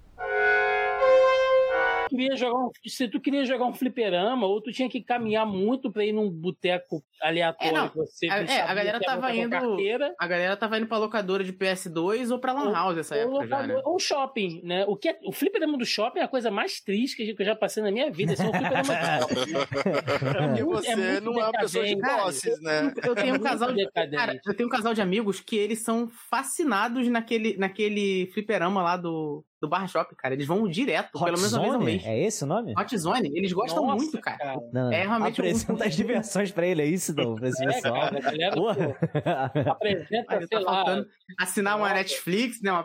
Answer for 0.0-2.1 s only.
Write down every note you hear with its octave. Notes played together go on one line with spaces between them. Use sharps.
G#4 A#4 C5 F5 F#5
C5
E4 G4 A#4 C5 C#5 F#5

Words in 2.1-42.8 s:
queria jogar um, se tu queria jogar um fliperama, ou tu tinha que caminhar muito pra ir num boteco aleatório. É, você É, é, a galera tava indo- Carteira, A galera tava indo pra locadora de PS2 ou pra Lan Ou- House nessa ou, época já, né? locador- ou shopping, né? O, que é- o fliperama do shopping é a coisa mais triste que eu já passei na minha vida. Assim, fliperama É porque muito- você é não é uma pessoa de posses, né? Eu tenho um casal de. Cara, eu tenho um casal de amigos que eles são fascinados naquele, naquele fliperama lá do, do Bar Shop, cara. Eles vão direto, Hot pelo menos uma vez ao Zone? mês. É esse o nome? Hot Zone, eles gostam Nossa, muito, cara. Não, É realmente apresenta um- as diversões pra ele, é isso, não? Pra esse É, pessoal. cara, galera pô, apresenta, Mas sei tá lá, assinar uma. Netflix, né? Uma